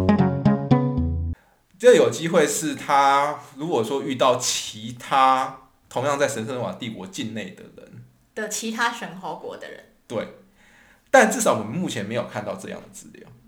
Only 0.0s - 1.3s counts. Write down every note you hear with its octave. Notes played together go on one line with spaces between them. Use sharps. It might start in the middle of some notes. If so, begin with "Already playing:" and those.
Already playing: F#2
G#3
C#3 F#3
C#3 G#3
C#3 B3
E2